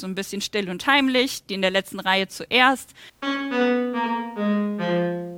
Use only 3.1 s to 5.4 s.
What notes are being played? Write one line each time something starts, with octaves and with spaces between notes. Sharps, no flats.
C#4
B3
A#3
G#3
F3